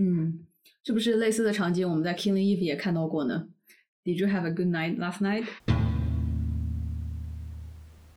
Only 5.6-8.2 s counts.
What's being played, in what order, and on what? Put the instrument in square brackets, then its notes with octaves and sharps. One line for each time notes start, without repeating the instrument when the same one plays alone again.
[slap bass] D#2 A2 C3 D#3